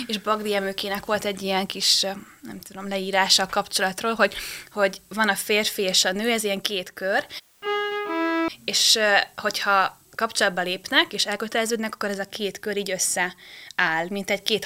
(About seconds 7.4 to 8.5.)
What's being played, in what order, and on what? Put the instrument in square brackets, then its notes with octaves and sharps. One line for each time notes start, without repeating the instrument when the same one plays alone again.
[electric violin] G#4
E4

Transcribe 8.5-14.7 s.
és hogyha kapcsolatba lépnek, és elköteleződnek, akkor ez a két kör így összeáll, mint egy két